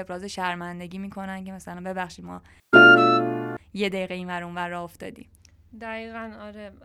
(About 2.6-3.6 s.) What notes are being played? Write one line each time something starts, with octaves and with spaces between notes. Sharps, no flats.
B2 A3 D4 F4 F6
E6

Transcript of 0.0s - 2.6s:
ابراز شرمندگی می‌کنن که مثلا ببخشید ما